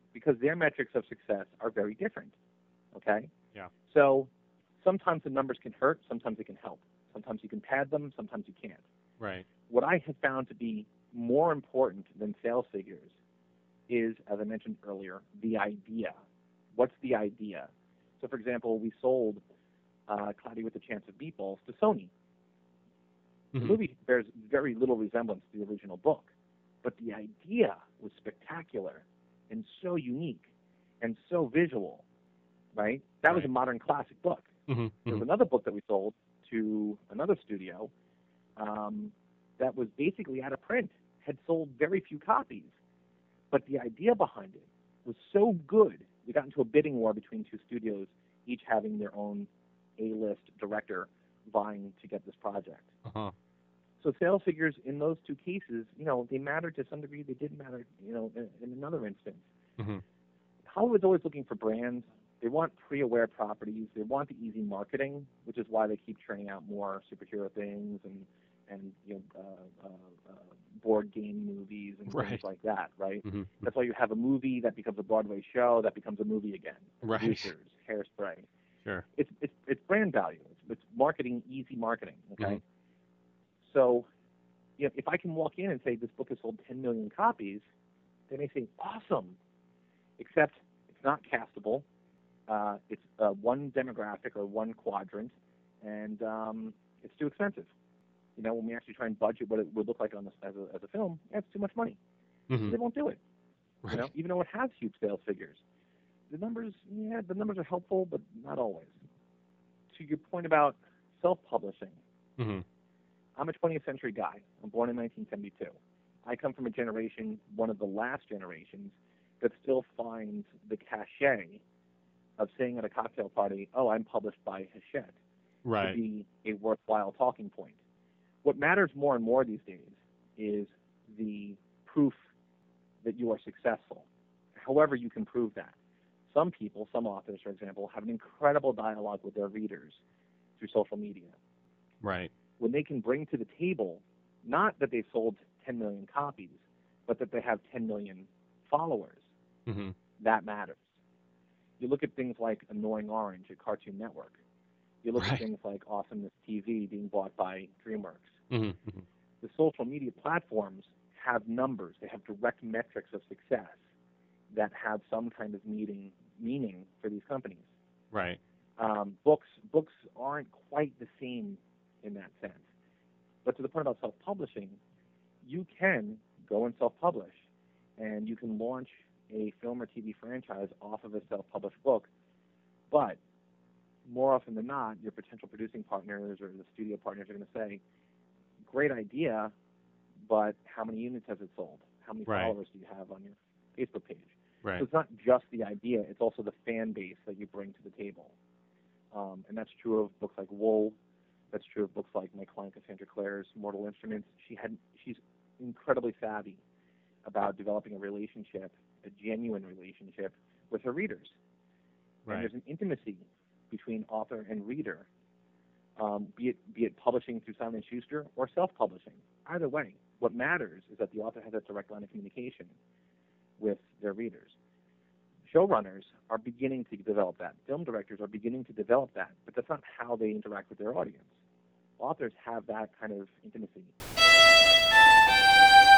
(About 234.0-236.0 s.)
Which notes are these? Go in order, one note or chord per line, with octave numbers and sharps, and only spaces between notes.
E5
A5
G5